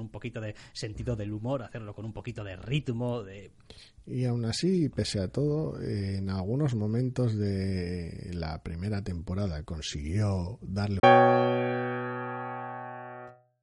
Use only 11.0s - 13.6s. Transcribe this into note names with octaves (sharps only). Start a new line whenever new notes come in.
B2 C#5 G5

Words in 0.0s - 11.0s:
un poquito de sentido del humor, hacerlo con un poquito de ritmo, de... Y aún así, pese a todo, en algunos momentos de la primera temporada consiguió darle